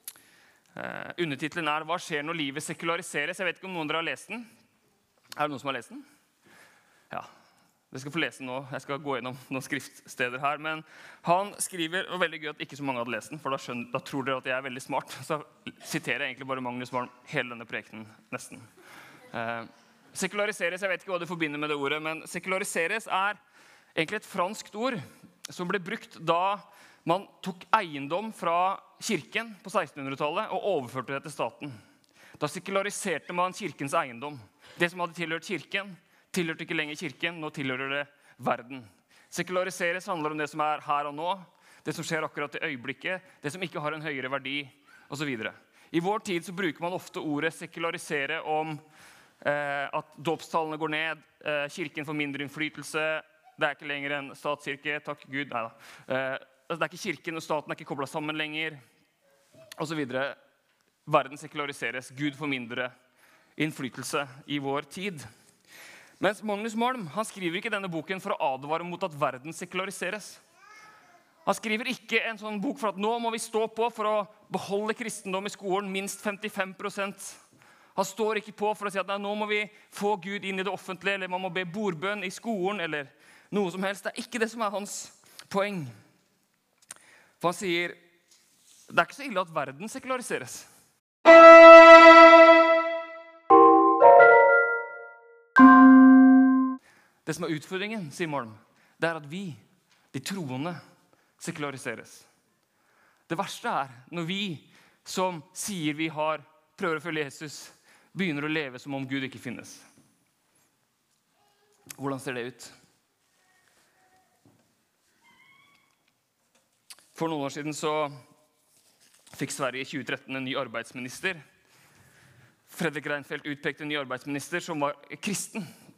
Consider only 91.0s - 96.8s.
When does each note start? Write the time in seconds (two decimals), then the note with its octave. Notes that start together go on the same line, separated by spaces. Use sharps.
91.26 E4 E5
93.50 E4 G4 A#4 G5 C6
94.00 B4 C#5 D5 E5 F5 A#5
94.18 A#4 E5 F6 B6
95.56 C4 C6 G6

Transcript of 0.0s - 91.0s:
Eh, undertittelen er 'Hva skjer når livet sekulariseres'? Jeg vet ikke om noen dere har lest den. Er det noen som har lest den? Ja, dere skal få lese den nå. Jeg skal gå gjennom noen skriftsteder her. Men han skriver og veldig gøy at ikke så mange hadde lest den, for da, skjønner, da tror dere at jeg er veldig smart. Så siterer jeg egentlig bare Magnus Malm hele denne prekenen, nesten. Eh, sekulariseres, jeg vet ikke hva du forbinder med det ordet, men sekulariseres er egentlig et franskt ord som ble brukt da man tok eiendom fra kirken på 1600-tallet og overførte det til staten. Da sekulariserte man kirkens eiendom. Det som hadde tilhørt kirken, tilhørte ikke lenger kirken. Nå tilhører det verden. Sekulariseres handler om det som er her og nå, det som skjer akkurat i øyeblikket, det som ikke har en høyere verdi osv. I vår tid så bruker man ofte ordet 'sekularisere' om eh, at dåpstallene går ned, eh, kirken får mindre innflytelse, det er ikke lenger en statskirke. Takk Gud. Nei da. Eh, det er ikke kirken og staten er ikke kobla sammen lenger. Videre. Verden sekulariseres. Gud får mindre innflytelse i vår tid. Mens Magnus Malm han skriver ikke denne boken for å advare mot at verden sekulariseres. Han skriver ikke en sånn bok for at nå må vi stå på for å beholde kristendom i skolen minst 55% Han står ikke på for å si at nei, nå må vi få Gud inn i det offentlige, eller man må be bordbønn i skolen, eller noe som helst. Det er ikke det som er hans poeng. For han sier det er ikke så ille at verden sekulariseres.